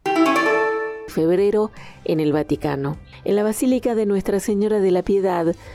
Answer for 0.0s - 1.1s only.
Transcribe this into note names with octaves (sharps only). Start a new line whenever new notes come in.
G4
E4
C#4
D5
A4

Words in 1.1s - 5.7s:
febrero en el Vaticano. En la Basílica de Nuestra Señora de la Piedad,